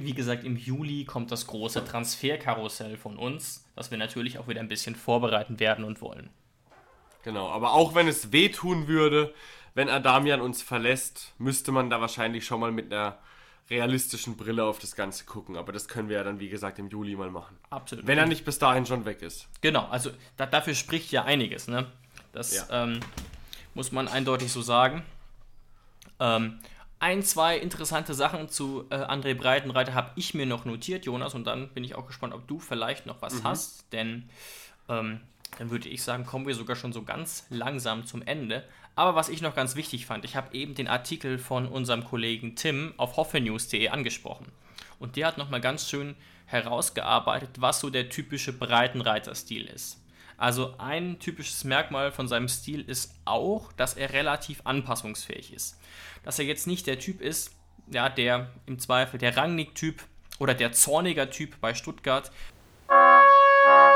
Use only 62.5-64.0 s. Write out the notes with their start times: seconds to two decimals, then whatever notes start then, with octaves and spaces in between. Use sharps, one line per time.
62.90 C4 F4 C#5
63.63 G#3 C#4 F4